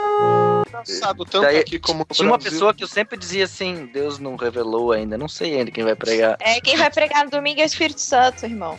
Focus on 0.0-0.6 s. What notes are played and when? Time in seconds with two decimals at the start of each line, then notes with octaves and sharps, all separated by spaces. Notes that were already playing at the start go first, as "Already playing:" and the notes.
Already playing: G#4
0.19 A#2 F3